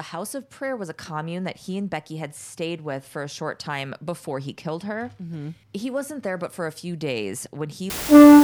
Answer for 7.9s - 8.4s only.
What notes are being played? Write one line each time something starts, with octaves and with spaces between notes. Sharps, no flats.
D4